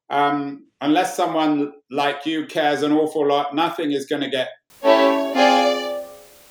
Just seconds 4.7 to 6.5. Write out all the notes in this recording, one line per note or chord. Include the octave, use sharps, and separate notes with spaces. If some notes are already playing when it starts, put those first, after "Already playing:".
A3 C#4 E4 G4 C#5
C4 F4 G#4 D5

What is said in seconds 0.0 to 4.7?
Um, unless someone like you cares an awful lot, nothing is going to get